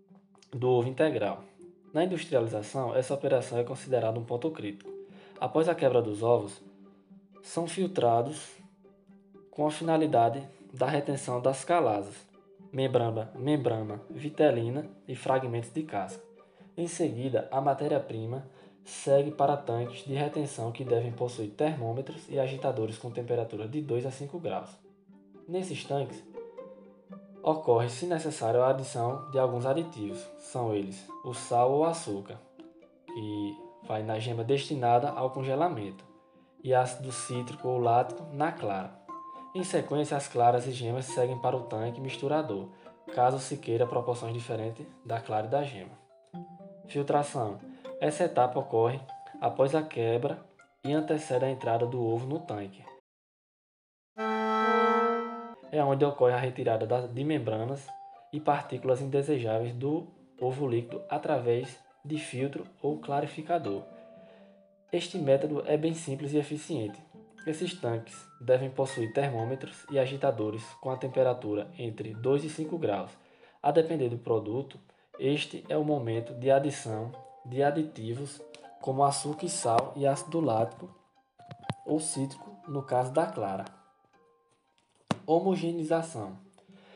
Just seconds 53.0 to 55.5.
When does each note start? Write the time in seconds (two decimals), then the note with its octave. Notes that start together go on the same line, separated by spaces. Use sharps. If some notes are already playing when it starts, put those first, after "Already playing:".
54.18 A3 E5 G5
54.63 A#3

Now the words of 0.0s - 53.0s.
do ovo integral. Na industrialização, essa operação é considerada um ponto crítico. Após a quebra dos ovos, são filtrados com a finalidade da retenção das calasas membrana, membrana vitelina e fragmentos de casca. Em seguida, a matéria-prima segue para tanques de retenção que devem possuir termômetros e agitadores com temperatura de 2 a 5 graus. Nesses tanques, ocorre, se necessário, a adição de alguns aditivos, são eles o sal ou açúcar, que vai na gema destinada ao congelamento, e ácido cítrico ou lático na clara. Em sequência, as claras e gemas seguem para o tanque misturador, caso se queira proporções diferentes da clara e da gema. Filtração. Essa etapa ocorre após a quebra e antecede a entrada do ovo no tanque.